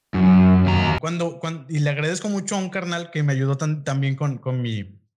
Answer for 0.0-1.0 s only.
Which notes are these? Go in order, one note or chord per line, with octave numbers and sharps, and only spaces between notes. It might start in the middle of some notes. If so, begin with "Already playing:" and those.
F#2
D#2 A#5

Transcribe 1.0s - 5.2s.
Cuando, cuando, y le agradezco mucho a un carnal que me ayudó tan- también con, con mi,